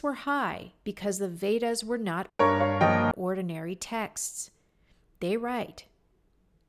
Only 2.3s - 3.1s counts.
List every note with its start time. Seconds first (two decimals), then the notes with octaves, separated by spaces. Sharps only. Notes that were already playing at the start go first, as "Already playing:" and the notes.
2.39 G2 A#4 C#5
2.60 C#5 F5
2.81 F3 A#3 D#5 G5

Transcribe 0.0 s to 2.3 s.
were high because the Vedas were not